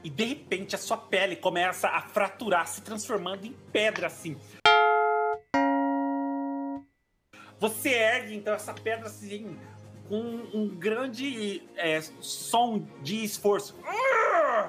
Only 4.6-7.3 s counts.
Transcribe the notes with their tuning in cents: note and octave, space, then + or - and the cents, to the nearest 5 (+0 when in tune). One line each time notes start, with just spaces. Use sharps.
A4 -45 F5 +5
C#4 +0 F5 +0 A#5 +30